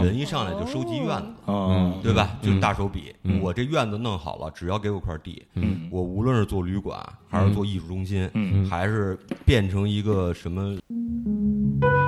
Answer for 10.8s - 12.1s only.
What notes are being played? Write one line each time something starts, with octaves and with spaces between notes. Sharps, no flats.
A#3
C#2
G#3
C#2
C#3
F#2 B4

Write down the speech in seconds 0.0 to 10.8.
人一上来就收集院子。啊对吧？嗯。就大手笔，嗯。我这院子弄好了，只要给我块地，嗯。我无论是做旅馆，还是做艺术中心，嗯。还是变成一个什么